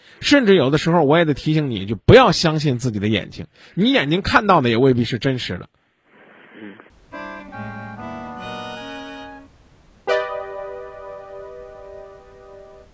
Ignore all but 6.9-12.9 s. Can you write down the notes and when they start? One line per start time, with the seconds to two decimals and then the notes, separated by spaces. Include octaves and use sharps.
7.12 G3 D4 E4 C5 D5
7.52 A2 G#3 C#4 G5
7.96 D#2 B3 D4 E4
8.37 A#2 F#3 A#4 D#5 F#6
8.76 C#4 G#5
10.07 G4 B4 D5 D#5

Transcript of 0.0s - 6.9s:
甚至有的时候，我也得提醒你一句，不要相信自己的眼睛，你眼睛看到的也未必是真实的，嗯，